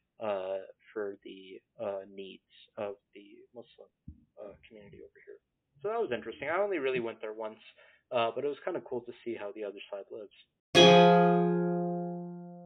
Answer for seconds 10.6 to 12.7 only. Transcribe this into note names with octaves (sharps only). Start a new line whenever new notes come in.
F3 G#4 G#5 B5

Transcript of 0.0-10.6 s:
uh, for the uh, needs of the Muslim uh, community over here. So that was interesting. I only really went there once, uh, but it was kind of cool to see how the other side lives.